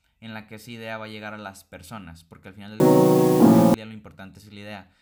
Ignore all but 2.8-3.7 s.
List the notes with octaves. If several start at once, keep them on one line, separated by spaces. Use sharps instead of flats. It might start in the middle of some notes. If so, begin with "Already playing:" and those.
Already playing: C3 D#3 F#3 B3
A#2 F3 A3 C#4 E4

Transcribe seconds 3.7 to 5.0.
día lo importante es la idea.